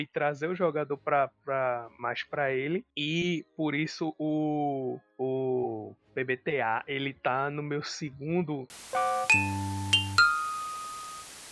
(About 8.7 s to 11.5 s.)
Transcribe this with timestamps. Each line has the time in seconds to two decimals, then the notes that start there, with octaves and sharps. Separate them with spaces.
8.93 C5 F#5 D6
9.30 G2 A5 D#7 E7
9.93 F7 G7
10.18 D#6 F6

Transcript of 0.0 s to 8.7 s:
e trazer o jogador para mais para ele e por isso o, o PBTA ele tá no meu segundo